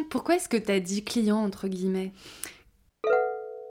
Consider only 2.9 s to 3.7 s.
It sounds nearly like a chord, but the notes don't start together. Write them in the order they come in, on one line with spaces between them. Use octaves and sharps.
A4 E5 B4 F#5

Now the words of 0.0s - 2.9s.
pourquoi est-ce que tu as dit client entre guillemets?